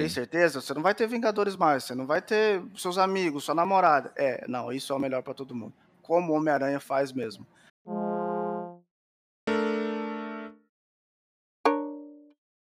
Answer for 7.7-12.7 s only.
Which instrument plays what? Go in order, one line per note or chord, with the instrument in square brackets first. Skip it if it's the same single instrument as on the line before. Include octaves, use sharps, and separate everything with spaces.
[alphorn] F3 [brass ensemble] G#3
[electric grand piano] A3 D4 A4 A#4
[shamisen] D4 A#4 C#5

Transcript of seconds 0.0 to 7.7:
Tem certeza? Você não vai ter Vingadores mais, você não vai ter seus amigos, sua namorada. É, não, isso é o melhor para todo mundo como o Homem-Aranha faz mesmo,